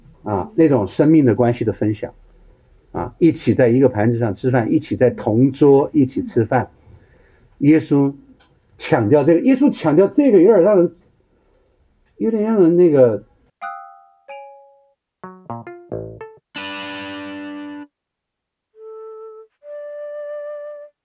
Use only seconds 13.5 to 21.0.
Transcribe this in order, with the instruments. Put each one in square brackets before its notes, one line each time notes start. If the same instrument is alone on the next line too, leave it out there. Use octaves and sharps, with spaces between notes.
[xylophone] F5 G5 D#6 E6 F#6
C#5 G#5 D7 F7
[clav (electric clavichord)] F#3
A#2
F4
A1
A4
[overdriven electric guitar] D4 B4
[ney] A4
D5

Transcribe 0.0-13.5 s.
啊那种生命的关系的分享。啊，一起在一个盘子上吃饭，一起在同桌一起吃饭。耶稣强调这个，耶稣强调这个有点让人，有点让人那个